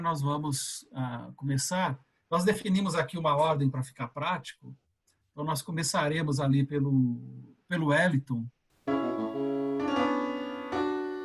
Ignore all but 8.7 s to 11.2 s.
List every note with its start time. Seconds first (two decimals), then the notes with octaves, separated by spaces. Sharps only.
8.87 C#3 C#4 E4
9.03 B2
9.18 A2
9.34 C#3
9.80 D4
9.88 C#4
9.96 B3 D4
10.72 D4 F#4